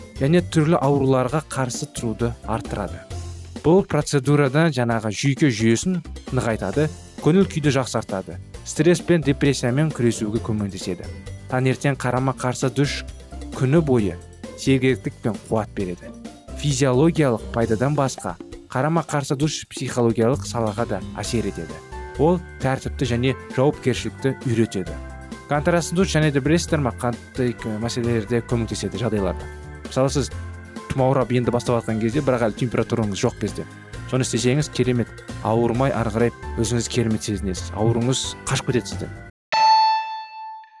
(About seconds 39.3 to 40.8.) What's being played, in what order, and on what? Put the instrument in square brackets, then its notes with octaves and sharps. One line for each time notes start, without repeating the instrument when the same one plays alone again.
[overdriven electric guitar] A5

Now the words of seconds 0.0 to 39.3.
Және түрлі ауруларға қарсы тұруды арттырады. Бұл процедурада жаңағы жүйке жүйесін нығайтады көңіл күйді жақсартады стресс пен депрессиямен күресуге көмектеседі. Таңертең қарама қарсы душ күні бойы сергектік пен қуат береді. Физиологиялық пайдадан басқа қарама қарсы душ психологиялық салаға да әсер етеді. Ол тәртіпті және жауапкершілікті үйретеді. Контрастты душ және де білесіздер ма қандай мәселелерде көмектеседі жағдайларда? Мысалы сіз тұмаурап енді бастап жатқан кезде бірақ әлі температураңыз жоқ кезде соны істесеңіз керемет. Ауырмай ары қарай өзіңіз керемет сезінесіз. Ауруыңыз қашып кетеді сізден